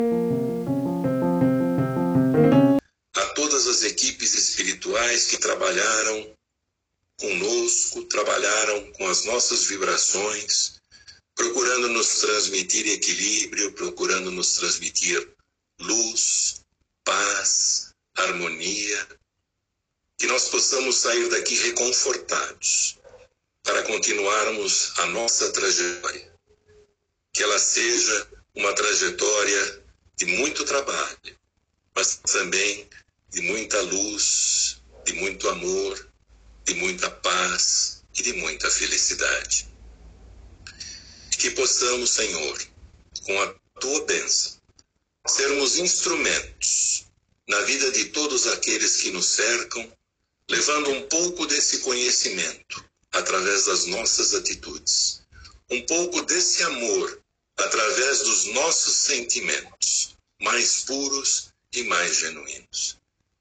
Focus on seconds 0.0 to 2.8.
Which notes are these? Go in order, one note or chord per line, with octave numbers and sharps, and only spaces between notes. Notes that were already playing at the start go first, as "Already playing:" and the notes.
Already playing: A#3
F3
C3
F3
C3 C#4
F3
C3 C4
F3
C3 C4
F3
C3 C4
F3
C3
D#3 A#3
C4
C3 C#4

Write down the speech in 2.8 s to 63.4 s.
a todas as equipes espirituais que trabalharam conosco, trabalharam com as nossas vibrações, procurando nos transmitir equilíbrio, procurando nos transmitir luz, paz, harmonia, que nós possamos sair daqui reconfortados para continuarmos a nossa trajetória. Que ela seja uma trajetória de muito trabalho, mas também de muita luz, de muito amor, de muita paz e de muita felicidade. Que possamos, Senhor, com a tua bênção, sermos instrumentos na vida de todos aqueles que nos cercam, levando um pouco desse conhecimento através das nossas atitudes, um pouco desse amor através dos nossos sentimentos mais puros e mais genuínos.